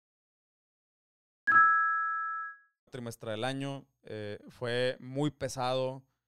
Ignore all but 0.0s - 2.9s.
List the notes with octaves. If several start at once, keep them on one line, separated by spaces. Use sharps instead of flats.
E6 G#6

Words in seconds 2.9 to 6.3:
trimestre del año. Eh, fue muy pesado,